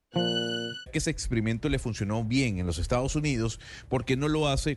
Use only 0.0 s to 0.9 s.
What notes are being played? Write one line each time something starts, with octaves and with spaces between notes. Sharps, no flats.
A#2 F3 F#6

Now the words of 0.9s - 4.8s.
que ese experimento le funcionó bien en los Estados Unidos, ¿por qué no lo hace